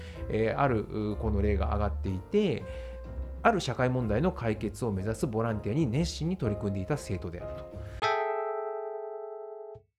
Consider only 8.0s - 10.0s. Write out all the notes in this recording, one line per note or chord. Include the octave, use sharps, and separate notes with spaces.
G#4 A4 E5 G5